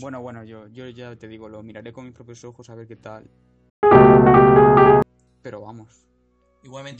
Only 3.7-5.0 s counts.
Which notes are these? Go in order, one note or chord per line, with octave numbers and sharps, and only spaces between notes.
G#4
C#2 B2 F#3 A3 G4
F#4
G4
G#4
G4
G#4